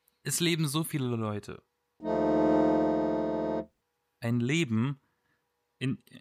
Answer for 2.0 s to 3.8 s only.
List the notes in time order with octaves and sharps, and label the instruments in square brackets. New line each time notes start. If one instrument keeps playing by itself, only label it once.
[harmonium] D#2 F3 A3 D#4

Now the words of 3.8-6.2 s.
Ein Leben in,